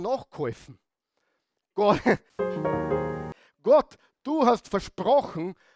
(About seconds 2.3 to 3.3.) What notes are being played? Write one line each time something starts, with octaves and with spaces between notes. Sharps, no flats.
F#3 G#4 C5
D#3
A#4 C#5
D#2
D#3 G#4 C5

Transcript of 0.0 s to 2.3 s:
noch geholfen. Gott,